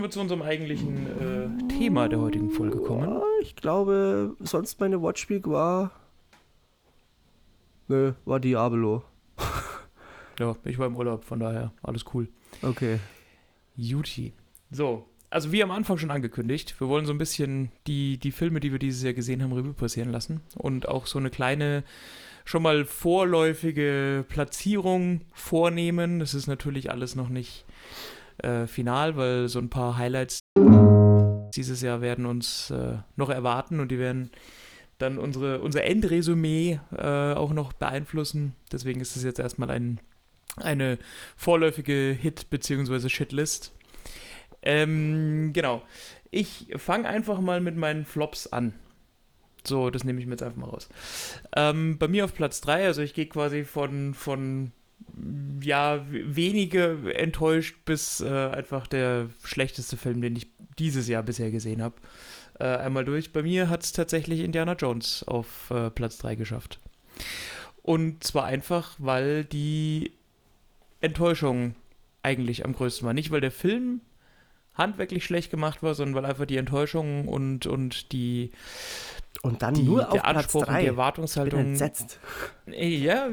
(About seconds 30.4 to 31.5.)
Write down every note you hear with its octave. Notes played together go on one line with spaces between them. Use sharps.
G3
C#3
A2
G#2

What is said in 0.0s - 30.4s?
wir zu unserem eigentlichen äh, Thema der heutigen Folge kommen? Ja, ich glaube, sonst meine Watchweek war. Nö, war Diablo. Ja, ich war im Urlaub, von daher alles cool. Okay. Juti. So, also wie am Anfang schon angekündigt, wir wollen so ein bisschen die, die Filme, die wir dieses Jahr gesehen haben, Revue passieren lassen und auch so eine kleine, schon mal vorläufige Platzierung vornehmen. Das ist natürlich alles noch nicht äh, final, weil so ein paar Highlights